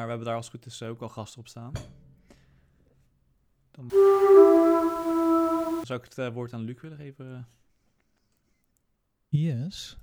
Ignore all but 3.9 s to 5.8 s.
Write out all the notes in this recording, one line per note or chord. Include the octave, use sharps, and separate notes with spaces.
G4
E4
E4